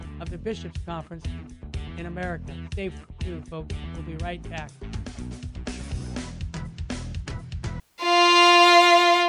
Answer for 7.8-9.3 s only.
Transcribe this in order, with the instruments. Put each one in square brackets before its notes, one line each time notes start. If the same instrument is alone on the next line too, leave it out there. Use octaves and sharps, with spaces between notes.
[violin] F4 F5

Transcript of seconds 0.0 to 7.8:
of the Bishops' Conference in America. Stay tuned, folks. We'll be right back.